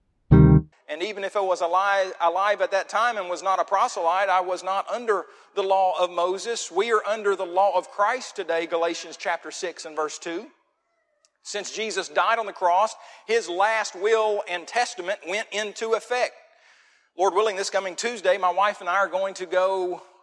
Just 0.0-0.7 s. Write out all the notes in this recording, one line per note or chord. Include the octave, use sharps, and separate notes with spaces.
D2 C3 D#3 G3